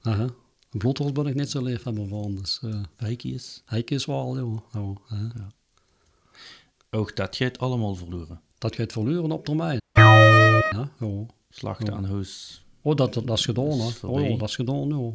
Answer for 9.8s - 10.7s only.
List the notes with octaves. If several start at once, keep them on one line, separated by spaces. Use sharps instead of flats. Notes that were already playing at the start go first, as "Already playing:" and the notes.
A2 D#5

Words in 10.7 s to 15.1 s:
Hè. Ja. Slachten Ja. aan huis. Oh, dat, dat is gedaan. Hè. Oh, ja, dat is gedaan, ja.